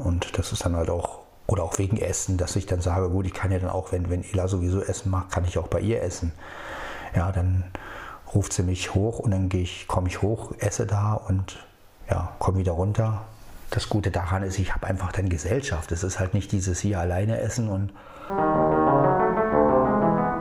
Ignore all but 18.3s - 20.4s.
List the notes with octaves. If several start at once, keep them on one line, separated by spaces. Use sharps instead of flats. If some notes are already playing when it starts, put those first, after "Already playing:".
Already playing: G3
D#3
D#2
D#3
C#3
F#3
A3
A3
D2
C3
G#3
E3
B3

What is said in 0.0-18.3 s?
Und das ist dann halt auch, oder auch wegen Essen, dass ich dann sage, gut, ich kann ja dann auch, wenn, wenn Ela sowieso Essen macht, kann ich auch bei ihr essen. Ja, dann ruft sie mich hoch und dann gehe ich, komme ich hoch, esse da und ja, komme wieder runter. Das Gute daran ist, ich habe einfach dann Gesellschaft. Es ist halt nicht dieses hier alleine essen und